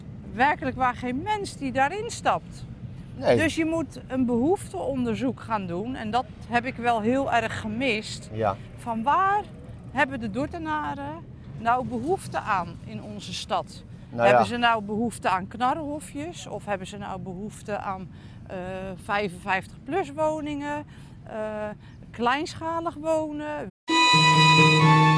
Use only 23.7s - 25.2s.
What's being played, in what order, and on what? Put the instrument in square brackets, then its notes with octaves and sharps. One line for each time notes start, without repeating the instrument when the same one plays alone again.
[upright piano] E4 [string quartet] B5 D#6
[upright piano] D#3
[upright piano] D#3 [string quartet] B5 D#6
[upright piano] D#3
[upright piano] D#3 [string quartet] A5 C#6